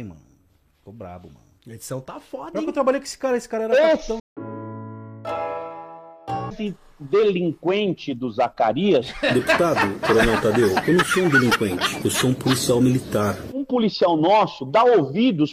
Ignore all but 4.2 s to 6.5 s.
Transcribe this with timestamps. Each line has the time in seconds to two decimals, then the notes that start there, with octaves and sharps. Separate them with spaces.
4.37 A2 C#4
5.25 E3 G#4 D5 E5 E6
6.28 B1 G4 C#5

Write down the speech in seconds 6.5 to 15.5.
Esse delinquente do Zacarias, Deputado, Coronel Tadeu, eu não sou um delinquente, eu sou um policial militar. Policial nosso dá ouvidos